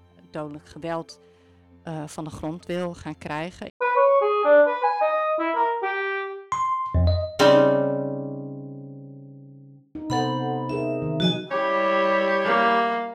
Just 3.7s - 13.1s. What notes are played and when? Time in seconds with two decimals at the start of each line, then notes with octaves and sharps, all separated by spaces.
3.81 B4
3.96 C#5
4.21 G#4
4.44 D4
4.66 B4
4.83 G#5
5.01 D#5
5.39 E4
5.56 A#4
5.83 G4
6.52 C6
6.95 F2
7.07 D#5
7.39 C#3 G3 C4 C#4 D#4
9.95 D#4
10.10 C3 B3 A4 C5 F#5 B5
10.69 D#4 G#4 A#4 E5
11.02 D#3
11.20 F3 F#3 F#4 D#5 G#5
11.51 G3 E4 G4 C#5
12.45 A#3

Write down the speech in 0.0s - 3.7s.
dodelijk geweld uh, van de grond wil gaan krijgen.